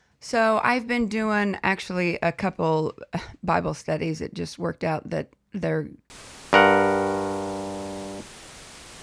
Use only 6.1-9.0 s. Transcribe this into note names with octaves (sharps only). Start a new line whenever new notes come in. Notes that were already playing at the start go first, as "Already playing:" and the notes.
G2 A#4 F#5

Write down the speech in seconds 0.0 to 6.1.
So I've been doing actually a couple Bible studies. It just worked out that they're